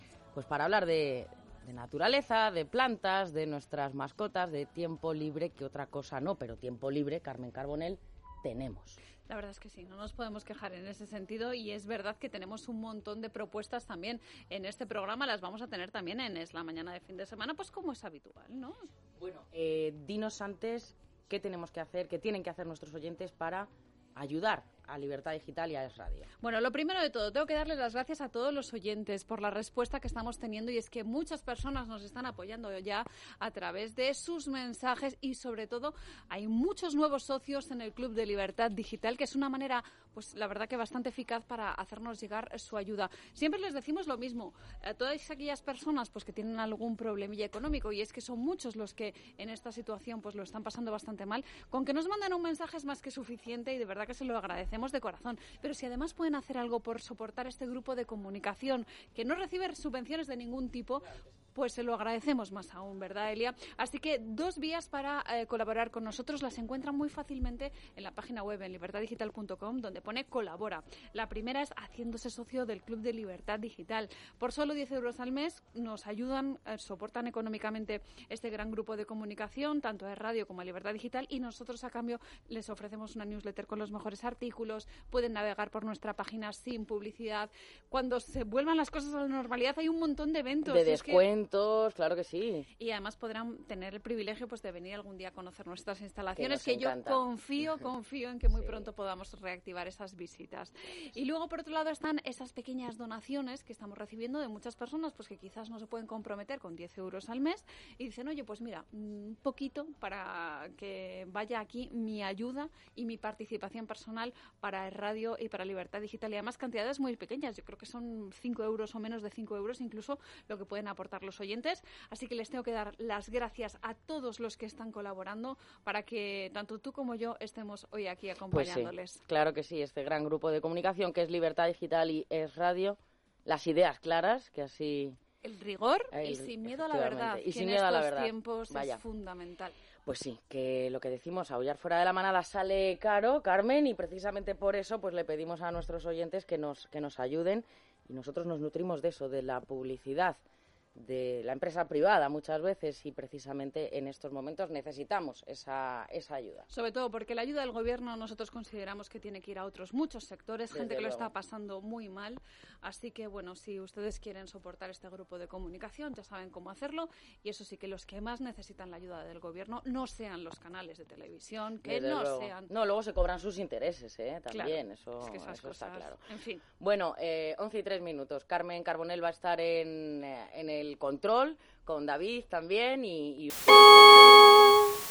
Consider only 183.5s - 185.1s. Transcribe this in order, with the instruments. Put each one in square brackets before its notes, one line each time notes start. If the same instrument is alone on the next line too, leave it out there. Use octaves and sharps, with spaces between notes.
[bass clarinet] G#4 [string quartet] C#6